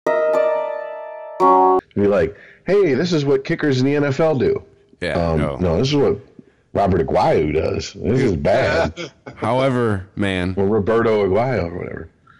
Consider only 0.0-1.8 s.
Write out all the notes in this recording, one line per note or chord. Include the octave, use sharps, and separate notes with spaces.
A#4 D#5 E5
D5 A5
F#3 C#4